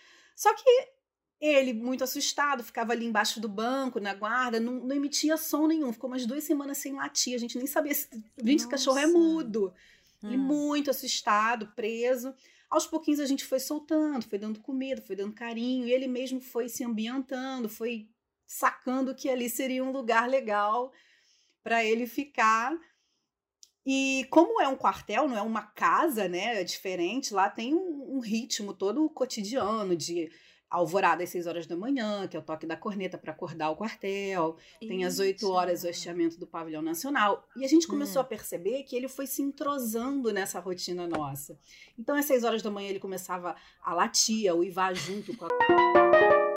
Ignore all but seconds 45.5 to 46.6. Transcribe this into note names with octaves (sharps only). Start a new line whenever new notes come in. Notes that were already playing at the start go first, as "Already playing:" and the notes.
Already playing: B4
A#5
F4
B5
F4 D5
D#5
G#4
D5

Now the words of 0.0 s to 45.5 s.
Só que ele, muito assustado, ficava ali embaixo do banco, na guarda, não, não emitia som nenhum. Ficou umas duas semanas sem latir. A gente nem sabia se. Gente, esse cachorro é mudo. Hum. Ele muito assustado, preso. Aos pouquinhos a gente foi soltando, foi dando comida, foi dando carinho, e ele mesmo foi se ambientando, foi sacando que ali seria um lugar legal para ele ficar e como é um quartel, não é uma casa, né? É diferente, lá tem um, um ritmo todo cotidiano de alvorada às 6 horas da manhã, que é o toque da corneta para acordar o quartel. Eita. Tem às 8 horas o hasteamento do pavilhão nacional. E a gente começou hum. a perceber que ele foi se entrosando nessa rotina nossa. Então, às 6 horas da manhã, ele começava a latir, a uivar junto com a